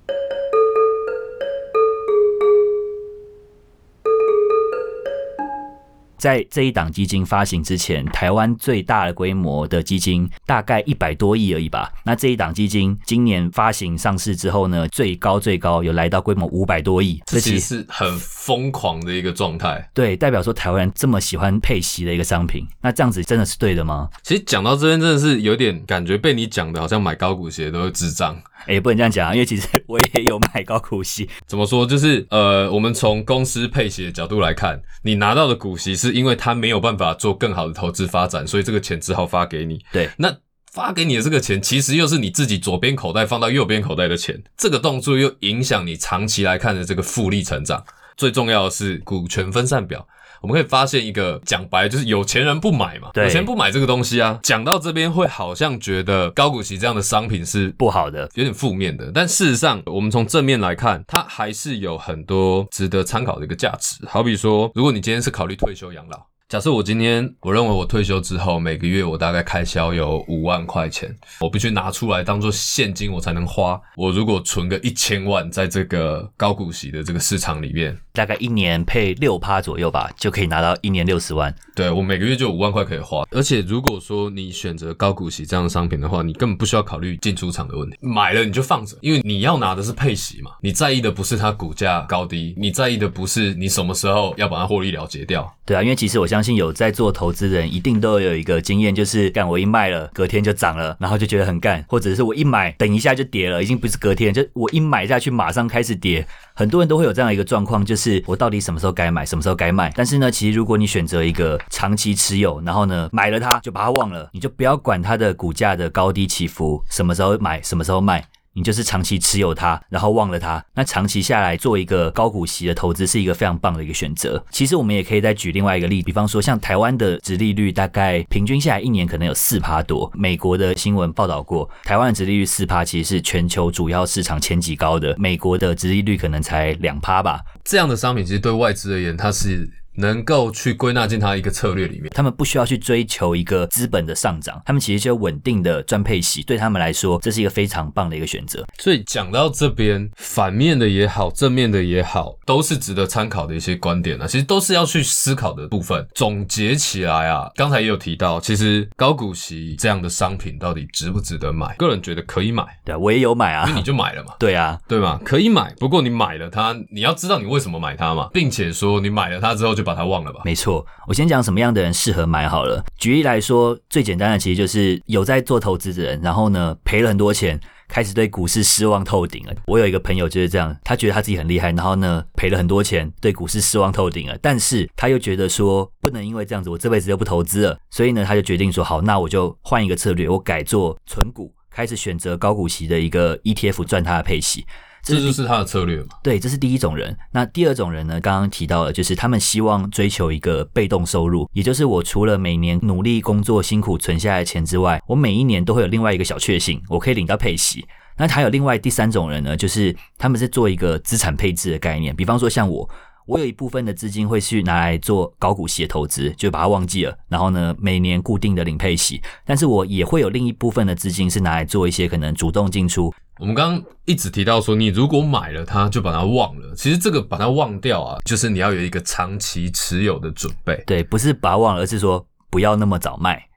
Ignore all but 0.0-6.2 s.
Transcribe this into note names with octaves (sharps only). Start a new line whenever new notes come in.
C#5
C#5
A4
A4
B4
C#5
A4
G#4
G#4
A4
A4
G#4
A4
B4
C#5
D4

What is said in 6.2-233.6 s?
在这一档基金发行之前，台湾最大的规模的基金大概一百多亿而已吧。那这一档基金今年发行上市之后呢，最高最高有来到规模五百多亿，这其实是很疯狂的一个状态。对，代表说台湾人这么喜欢配息的一个商品，那这样子真的是对的吗？其实讲到这边，真的是有点感觉被你讲的好像买高股息都是智障。哎，不能这样讲，因为其实我也有买高股息。怎么说？就是呃，我们从公司配息的角度来看，你拿到的股息是因为他没有办法做更好的投资发展，所以这个钱只好发给你。对，那发给你的这个钱，其实又是你自己左边口袋放到右边口袋的钱，这个动作又影响你长期来看的这个复利成长。最重要的是股权分散表。我们可以发现一个讲白就是有钱人不买嘛，有钱不买这个东西啊。讲到这边会好像觉得高股息这样的商品是不好的，有点负面的。但事实上，我们从正面来看，它还是有很多值得参考的一个价值。好比说，如果你今天是考虑退休养老。假设我今天，我认为我退休之后每个月我大概开销有五万块钱，我必须拿出来当做现金我才能花。我如果存个一千万在这个高股息的这个市场里面，大概一年配六趴左右吧，就可以拿到一年六十万。对我每个月就五万块可以花。而且如果说你选择高股息这样的商品的话，你根本不需要考虑进出场的问题，买了你就放着，因为你要拿的是配息嘛。你在意的不是它股价高低，你在意的不是你什么时候要把它获利了结掉。对啊，因为其实我相信有在做投资人，一定都有一个经验，就是干我一卖了，隔天就涨了，然后就觉得很干；或者是我一买，等一下就跌了，已经不是隔天，就我一买下去马上开始跌。很多人都会有这样一个状况，就是我到底什么时候该买，什么时候该卖？但是呢，其实如果你选择一个长期持有，然后呢买了它就把它忘了，你就不要管它的股价的高低起伏，什么时候买，什么时候卖。你就是长期持有它，然后忘了它，那长期下来做一个高股息的投资是一个非常棒的一个选择。其实我们也可以再举另外一个例，比方说像台湾的殖利率大概平均下来一年可能有四趴多。美国的新闻报道过，台湾的殖利率四趴其实是全球主要市场前几高的，美国的殖利率可能才两趴吧。这样的商品其实对外资而言，它是。能够去归纳进它一个策略里面，他们不需要去追求一个资本的上涨，他们其实就稳定的赚配息，对他们来说，这是一个非常棒的一个选择。所以讲到这边，反面的也好，正面的也好，都是值得参考的一些观点啊，其实都是要去思考的部分。总结起来啊，刚才也有提到，其实高股息这样的商品到底值不值得买？个人觉得可以买，对，我也有买啊，因为你就买了嘛， 对啊，对嘛？可以买，不过你买了它，你要知道你为什么买它嘛，并且说你买了它之后就。就把它忘了吧。没错，我先讲什么样的人适合买好了。举例来说，最简单的其实就是有在做投资的人，然后呢赔了很多钱，开始对股市失望透顶了。我有一个朋友就是这样，他觉得他自己很厉害，然后呢赔了很多钱，对股市失望透顶了。但是他又觉得说不能因为这样子，我这辈子就不投资了，所以呢他就决定说好，那我就换一个策略，我改做存股，开始选择高股息的一个 ETF 赚他的配息。这就是他的策略嘛？对，这是第一种人。那第二种人呢？刚刚提到了，就是他们希望追求一个被动收入，也就是我除了每年努力工作、辛苦存下来的钱之外，我每一年都会有另外一个小确幸，我可以领到配息。那还有另外第三种人呢？就是他们是做一个资产配置的概念，比方说像我，我有一部分的资金会去拿来做高股息的投资，就把它忘记了，然后呢，每年固定的领配息。但是我也会有另一部分的资金是拿来做一些可能主动进出。我们刚刚一直提到说，你如果买了它，就把它忘了。其实这个把它忘掉啊，就是你要有一个长期持有的准备。对，不是把它忘了，而是说不要那么早卖。